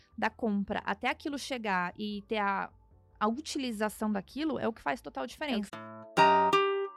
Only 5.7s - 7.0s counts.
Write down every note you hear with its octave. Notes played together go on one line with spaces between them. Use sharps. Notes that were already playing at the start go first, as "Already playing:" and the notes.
A2
F#2 G4 D#5 A#5
G4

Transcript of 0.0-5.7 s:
da compra até aquilo chegar e ter a, a utilização daquilo é o que faz total É o que diferença.